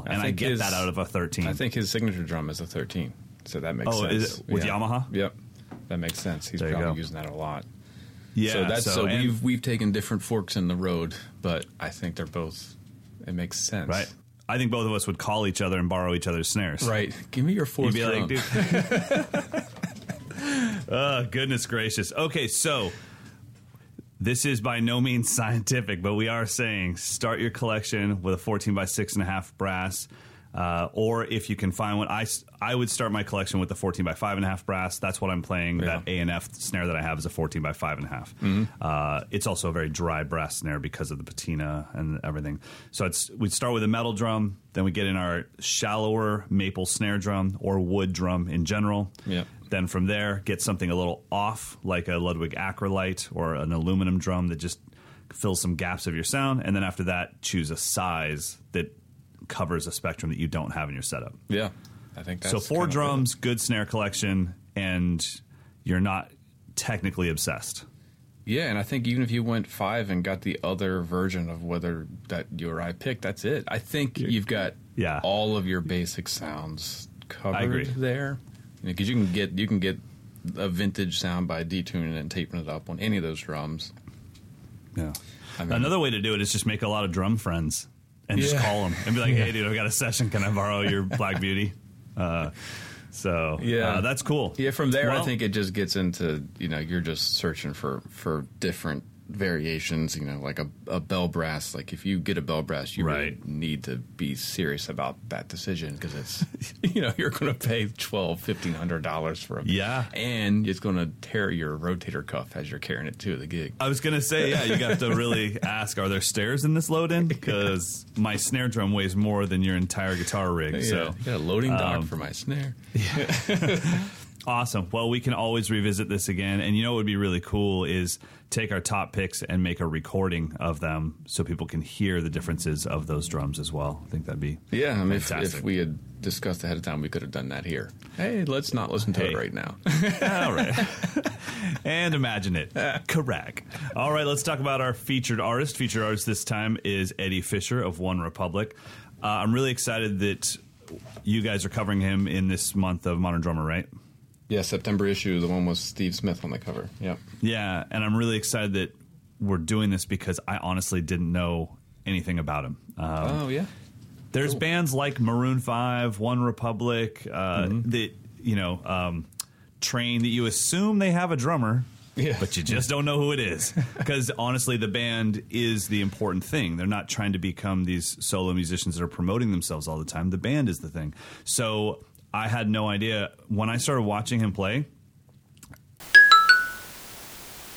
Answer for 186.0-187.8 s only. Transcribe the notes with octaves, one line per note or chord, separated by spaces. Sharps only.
G#6
E6
F#6